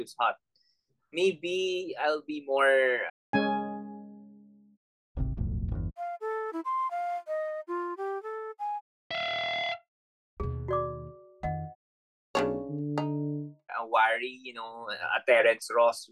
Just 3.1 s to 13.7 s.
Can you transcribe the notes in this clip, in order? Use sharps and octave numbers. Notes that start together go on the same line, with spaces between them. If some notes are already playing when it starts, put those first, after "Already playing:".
G#3 C#4 G#5
D1 G#1 C3
D#1 B1 F2 A2
G1 E2
F5
A4
E4
C6
F5
D#5
F4
G4
A4
G#5
E5 F5
D#2 B2 G#4
F#4 D5 D6
F2 D#3 D#5 F#5
B1 C#3 D4 C#5
D3
D#4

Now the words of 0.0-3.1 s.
who's hot, maybe I'll be more